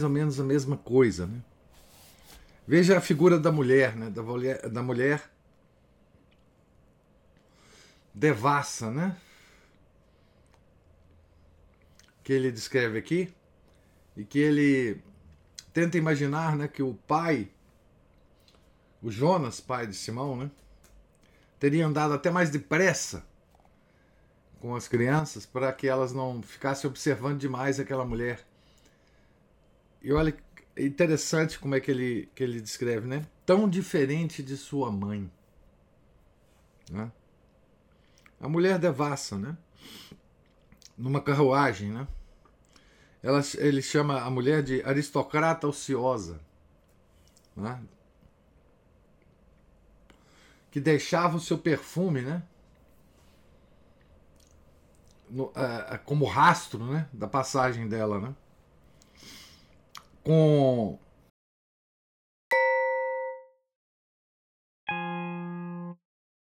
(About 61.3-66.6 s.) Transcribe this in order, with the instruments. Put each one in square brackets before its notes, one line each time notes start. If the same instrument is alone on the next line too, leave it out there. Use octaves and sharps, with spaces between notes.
[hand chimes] C5 A#5 B6
[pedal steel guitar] F3 G#5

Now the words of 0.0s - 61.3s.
ou menos a mesma coisa. Né? Veja a figura da mulher, né? da mulher, da mulher devassa, né? Que ele descreve aqui e que ele tenta imaginar, né, que o pai, o Jonas, pai de Simão, né, teria andado até mais depressa com as crianças para que elas não ficassem observando demais aquela mulher. E olha, é interessante como é que ele, que ele descreve, né? Tão diferente de sua mãe. Né? A mulher devassa, né? Numa carruagem, né? Ela, ele chama a mulher de aristocrata ociosa. Né? que deixava o seu perfume, né? No, uh, como rastro, né? Da passagem dela, né? Com,